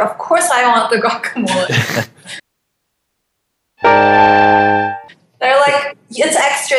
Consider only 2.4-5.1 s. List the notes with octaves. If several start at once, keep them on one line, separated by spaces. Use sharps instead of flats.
G#2 A#4 D5 G5 A5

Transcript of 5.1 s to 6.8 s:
They're like, it's extra.